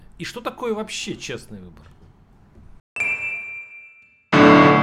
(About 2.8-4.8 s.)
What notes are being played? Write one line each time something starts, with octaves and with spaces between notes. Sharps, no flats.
D7 E7
B1 A2 D3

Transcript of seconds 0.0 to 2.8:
И что такое вообще честный выбор?